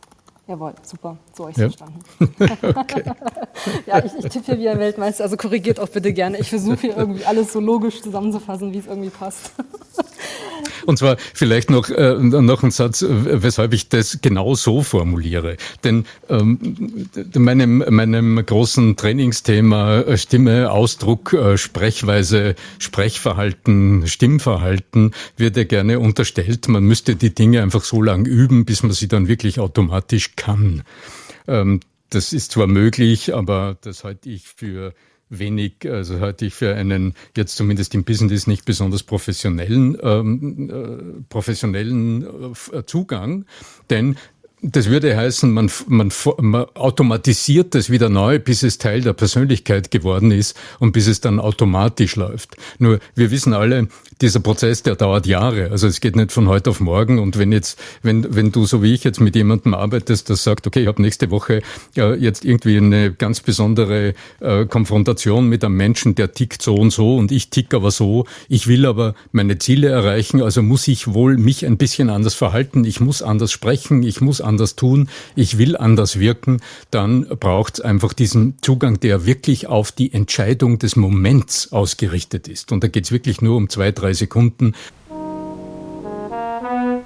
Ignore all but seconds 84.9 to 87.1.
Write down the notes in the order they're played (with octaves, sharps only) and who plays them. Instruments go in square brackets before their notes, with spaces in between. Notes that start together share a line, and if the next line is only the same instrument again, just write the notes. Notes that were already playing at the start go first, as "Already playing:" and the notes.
[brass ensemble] F#1 F#2 D#3 F#3 D#4
D#4
G#3
A#3
B3